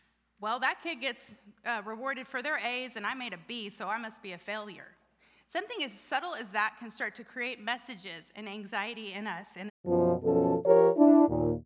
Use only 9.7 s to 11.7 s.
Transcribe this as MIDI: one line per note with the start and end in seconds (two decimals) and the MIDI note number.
9.86 10.14 42
9.86 10.14 47
9.86 10.14 53
10.23 10.55 42
10.23 10.55 47
10.23 10.55 53
10.23 10.55 61
10.23 10.55 69
10.66 10.88 53
10.66 10.88 67
10.66 10.88 70
10.66 10.88 73
10.97 11.24 62
10.97 11.24 64
11.27 11.52 39
11.27 11.52 46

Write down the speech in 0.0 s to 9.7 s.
Well, that kid gets uh, rewarded for their A's, and I made a B, so I must be a failure. Something as subtle as that can start to create messages and anxiety in us and